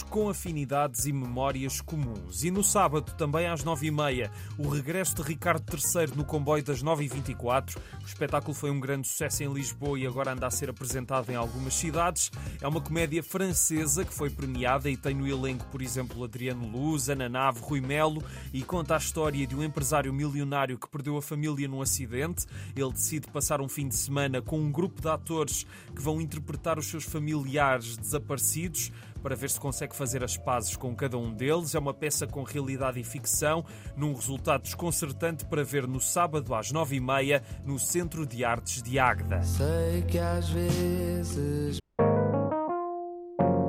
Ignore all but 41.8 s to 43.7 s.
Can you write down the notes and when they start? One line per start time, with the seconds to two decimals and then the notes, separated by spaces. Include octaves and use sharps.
41.99 G#2 D#3 A#3 C#5
42.17 B4
42.34 C#4
42.51 D#4
42.69 F4
43.39 F#2 C#3 F3 A#3 C#4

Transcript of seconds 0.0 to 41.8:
com afinidades e memórias comuns. E no sábado, também às 9h30, o regresso de Ricardo III no comboio das 9h24. O espetáculo foi um grande sucesso em Lisboa e agora anda a ser apresentado em algumas cidades. É uma comédia francesa que foi premiada e tem no elenco, por exemplo, Adriano Luz, Ana Nave, Rui Melo e conta a história de um empresário milionário que perdeu a família num acidente. Ele decide passar um fim de semana com um grupo de atores que vão interpretar os seus familiares desaparecidos para ver se consegue fazer as pazes com cada um deles. É uma peça com realidade e ficção, num resultado desconcertante para ver no sábado às nove e meia no Centro de Artes de Águeda. Sei que às vezes